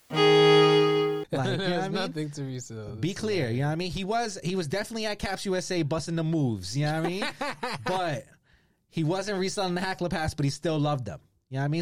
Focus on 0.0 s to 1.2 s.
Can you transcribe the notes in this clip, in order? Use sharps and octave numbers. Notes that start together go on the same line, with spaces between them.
D#3 G#4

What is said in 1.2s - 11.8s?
Like you know I mean? nothing to resell. Be clear, you know what I mean? He was he was definitely at Caps USA busting the moves, you know what I mean? but he wasn't reselling the Hackler Pass, but he still loved them. You know what I mean?